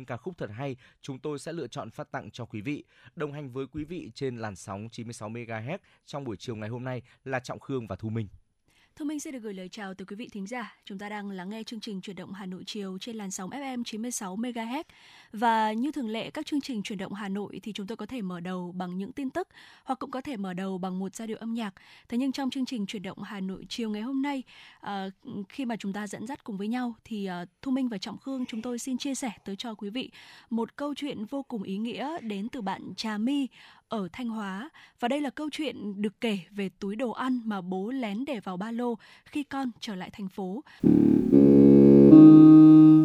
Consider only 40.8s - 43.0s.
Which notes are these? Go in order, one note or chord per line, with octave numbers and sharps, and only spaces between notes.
D1
C#2
D#3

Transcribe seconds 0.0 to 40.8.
ca khúc thật hay chúng tôi sẽ lựa chọn phát tặng cho quý vị. Đồng hành với quý vị trên làn sóng 96 MHz trong buổi chiều ngày hôm nay là Trọng Khương và Thu Minh. Thu Minh xin được gửi lời chào tới quý vị thính giả. Chúng ta đang lắng nghe chương trình chuyển động Hà Nội chiều trên làn sóng FM 96 MHz. Và như thường lệ các chương trình chuyển động Hà Nội thì chúng tôi có thể mở đầu bằng những tin tức hoặc cũng có thể mở đầu bằng một giai điệu âm nhạc. Thế nhưng trong chương trình chuyển động Hà Nội chiều ngày hôm nay à, khi mà chúng ta dẫn dắt cùng với nhau thì à, Thu Minh và Trọng Khương chúng tôi xin chia sẻ tới cho quý vị một câu chuyện vô cùng ý nghĩa đến từ bạn Trà My ở Thanh Hóa và đây là câu chuyện được kể về túi đồ ăn mà bố lén để vào ba lô khi con trở lại thành phố.